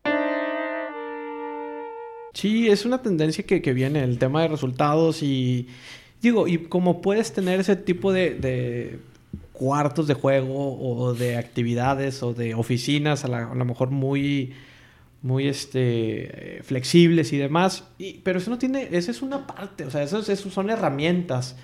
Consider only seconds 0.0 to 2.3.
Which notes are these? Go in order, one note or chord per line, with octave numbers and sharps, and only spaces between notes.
D4 D#4 C5 E5
A#4 A5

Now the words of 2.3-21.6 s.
Sí, es una tendencia que, que viene, el tema de resultados y digo, y como puedes tener ese tipo de, de cuartos de juego o de actividades o de oficinas a, la, a lo mejor muy muy este, flexibles y demás. Y, pero eso no tiene, esa es una parte, o sea, eso, eso son herramientas,